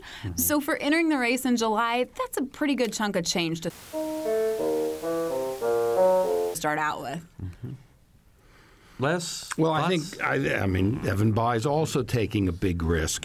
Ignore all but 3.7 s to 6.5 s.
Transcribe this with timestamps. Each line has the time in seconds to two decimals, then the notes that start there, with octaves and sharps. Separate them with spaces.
3.93 D#4
4.25 A3
4.58 D#2
5.02 E3
5.30 C3
5.61 A#2
5.96 F#3
6.24 F2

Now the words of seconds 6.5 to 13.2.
start out with. Mm-hmm. Les? Well, I think I, I, mean Evan Bayh is also taking a big risk.